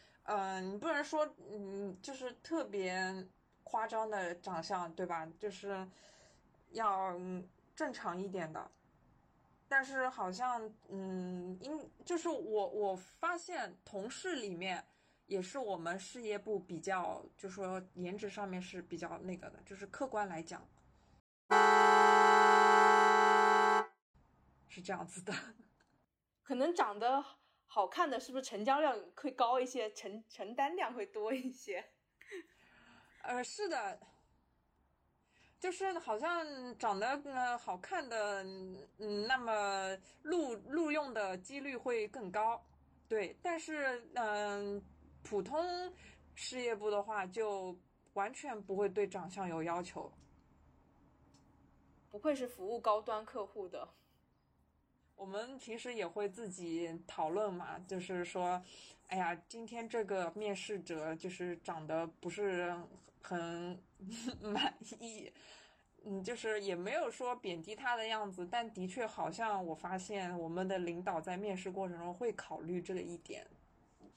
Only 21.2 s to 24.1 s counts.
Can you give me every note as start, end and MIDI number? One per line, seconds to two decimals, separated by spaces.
21.51 23.79 56
21.51 23.79 66
21.51 23.79 69
21.51 23.79 79
21.51 23.79 83
21.51 23.79 90